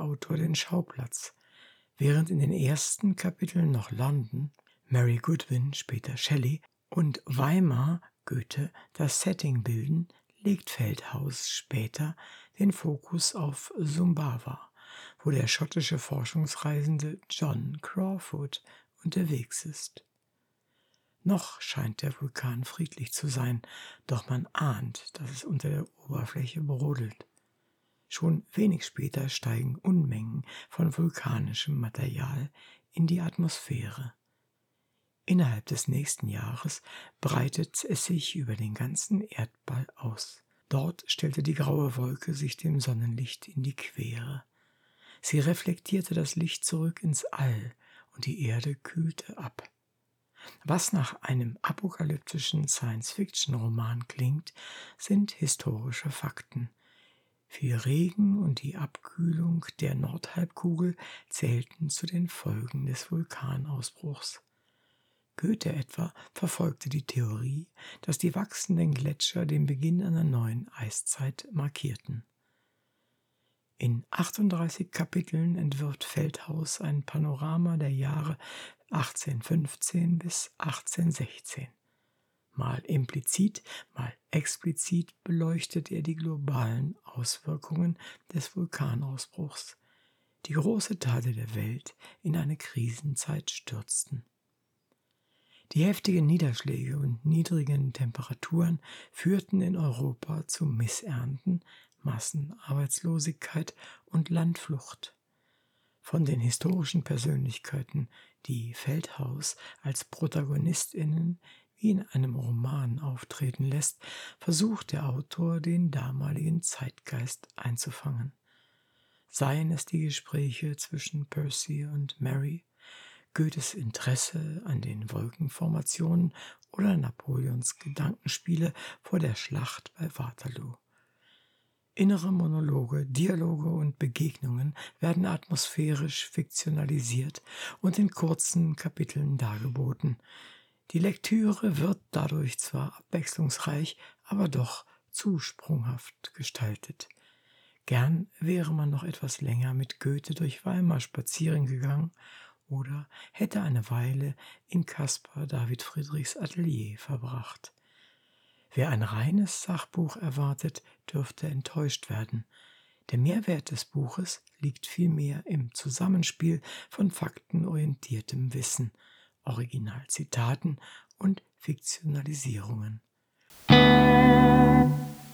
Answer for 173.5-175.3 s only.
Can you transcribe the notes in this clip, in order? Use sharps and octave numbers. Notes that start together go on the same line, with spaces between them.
D2 B3